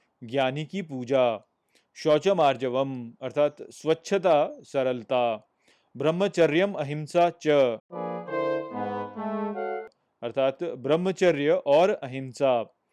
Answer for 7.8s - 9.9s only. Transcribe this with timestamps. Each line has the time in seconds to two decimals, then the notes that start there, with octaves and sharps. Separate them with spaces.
7.92 F3 A#3 D4 G#4 B4 D5
8.28 D3 E4 A#4 C5
8.71 G#2 B3
9.16 G#3 A3
9.53 F#4 A4 C#5 F5 F#5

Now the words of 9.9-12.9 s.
अर्थात ब्रह्मचर्य और अहिंसा,